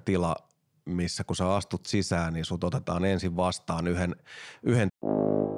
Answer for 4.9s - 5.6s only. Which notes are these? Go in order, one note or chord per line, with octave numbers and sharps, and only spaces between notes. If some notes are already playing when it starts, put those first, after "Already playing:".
G#1